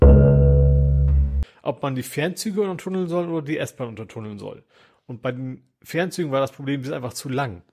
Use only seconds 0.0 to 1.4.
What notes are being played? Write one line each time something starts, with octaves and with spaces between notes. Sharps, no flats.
C#2